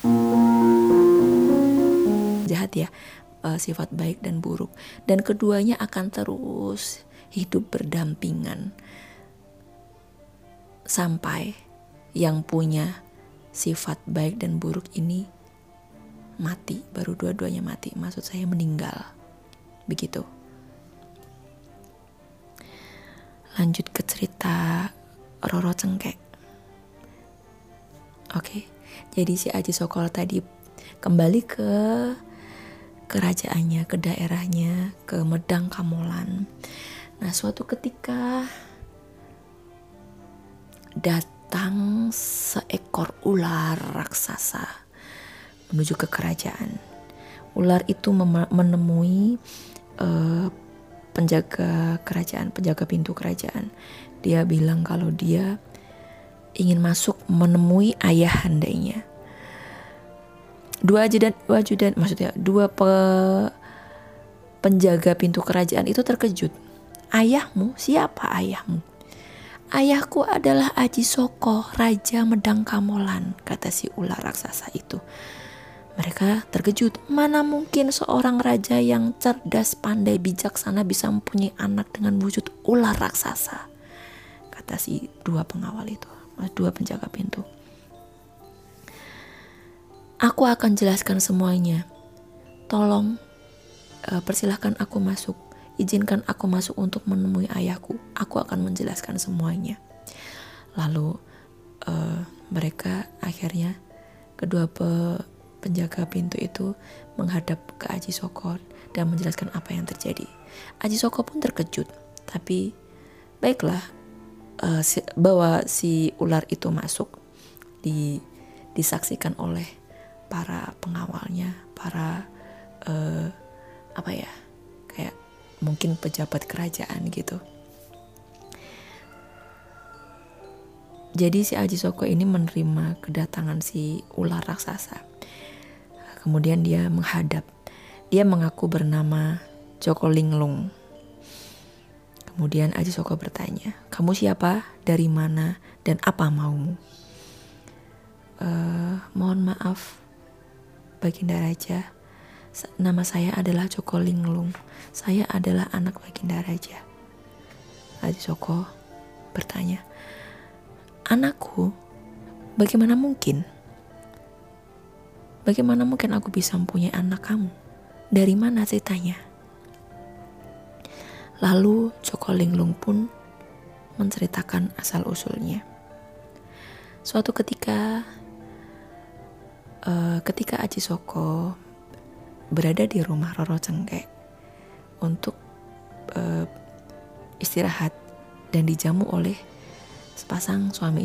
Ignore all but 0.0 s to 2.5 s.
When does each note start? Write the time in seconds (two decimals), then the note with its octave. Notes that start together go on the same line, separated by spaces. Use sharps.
0.04 A#2
0.32 A#3
0.61 F4
0.90 F3
1.19 B2
1.48 C#4
1.77 F4
2.06 G#3